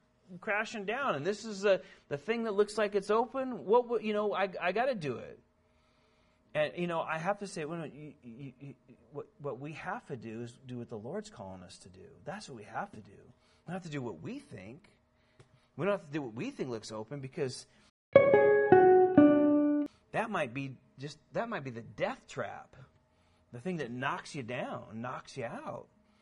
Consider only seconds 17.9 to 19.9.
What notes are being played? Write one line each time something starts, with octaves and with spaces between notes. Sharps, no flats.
C#5
G#4
F#4
D4